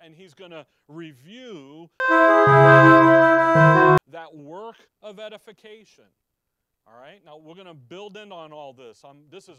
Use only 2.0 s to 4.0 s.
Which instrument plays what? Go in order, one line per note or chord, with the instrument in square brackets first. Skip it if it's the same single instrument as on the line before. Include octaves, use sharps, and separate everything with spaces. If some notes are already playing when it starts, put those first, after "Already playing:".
Already playing: [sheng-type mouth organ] C5
E4
G#4
[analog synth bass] C#3 [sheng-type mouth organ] E4
[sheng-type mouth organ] C5
E4
E4
E4
E4
[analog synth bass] D#3 [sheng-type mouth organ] C5
[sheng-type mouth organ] F#4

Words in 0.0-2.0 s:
and he's going to review